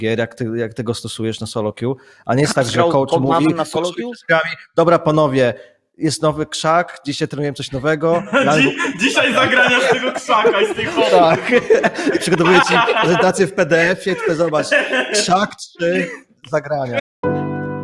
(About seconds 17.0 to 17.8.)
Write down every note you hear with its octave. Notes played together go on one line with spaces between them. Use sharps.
G2 D3 G3 B3 E4 B4